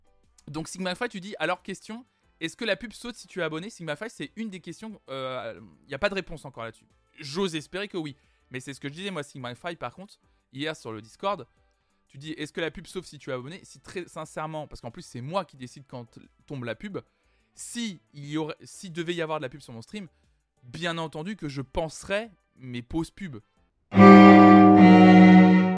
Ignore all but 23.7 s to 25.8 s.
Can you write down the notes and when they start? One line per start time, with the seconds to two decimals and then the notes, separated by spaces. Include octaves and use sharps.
23.94 G#2 G3 F4 G4
24.76 F#3 A#4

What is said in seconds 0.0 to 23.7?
donc SigmaFi, tu dis, alors question, est-ce que la pub saute si tu es abonné? SigmaFi, c'est une des questions, il euh, n'y a pas de réponse encore là-dessus. J'ose espérer que oui. Mais c'est ce que je disais, moi, SigmaFi, par contre, hier sur le Discord, tu dis est-ce que la pub sauf si tu es abonné? Si très sincèrement, parce qu'en plus c'est moi qui décide quand tombe la pub, si y aurait, s'il devait y avoir de la pub sur mon stream, bien entendu que je penserais mes pauses pub.